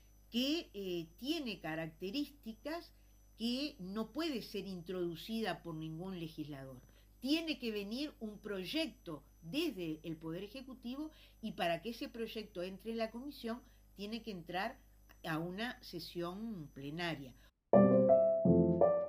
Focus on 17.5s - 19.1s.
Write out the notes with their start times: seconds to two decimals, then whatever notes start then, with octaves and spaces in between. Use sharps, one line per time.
17.73 B2 G3 C4 D5
17.91 C5
18.09 E5
18.45 F2 E3 A3
18.81 D5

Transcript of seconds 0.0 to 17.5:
que eh, tiene características que no puede ser introducida por ningún legislador. Tiene que venir un proyecto desde el Poder Ejecutivo y para que ese proyecto entre en la comisión tiene que entrar a una sesión plenaria.